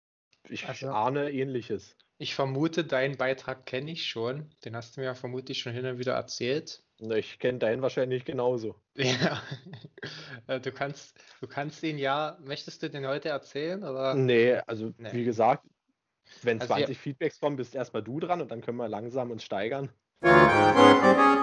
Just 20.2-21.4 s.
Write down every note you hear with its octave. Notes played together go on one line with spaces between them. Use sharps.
D2 E3 F4 C#5
G#2 G5
G#2 B3 C#4 C6
G3 C4 D5
C#4 G#4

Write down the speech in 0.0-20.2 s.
ich also, ahne ähnliches. Ich vermute, deinen Beitrag kenne ich schon. Den hast du mir ja vermutlich schon hin und wieder erzählt. Ich kenne deinen wahrscheinlich genauso. Ja. Äh, du kannst, du kannst ihn ja. Möchtest du den heute erzählen? Oder? Nee, also nee. wie gesagt, wenn also 20 ja. Feedbacks kommen, bist erstmal du dran und dann können wir langsam uns steigern.